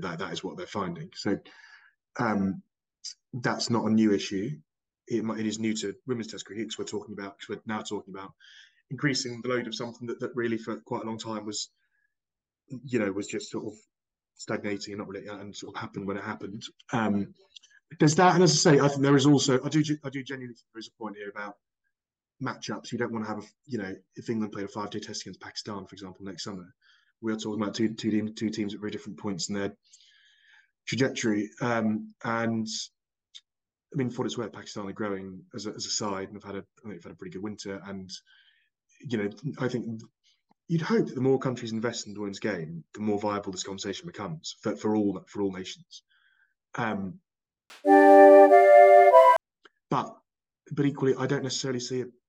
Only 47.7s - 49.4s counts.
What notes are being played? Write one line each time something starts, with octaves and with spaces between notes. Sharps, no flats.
D4 G4 D5 G5
G4 D5 F5
C5 E5 B5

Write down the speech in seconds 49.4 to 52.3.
but but equally, I don't necessarily see a,